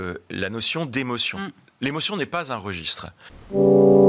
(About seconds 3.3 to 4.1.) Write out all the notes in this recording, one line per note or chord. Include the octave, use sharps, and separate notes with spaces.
C#3 G3 B3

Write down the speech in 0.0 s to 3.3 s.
la notion d'émotion. Mm. L'émotion n'est pas un registre,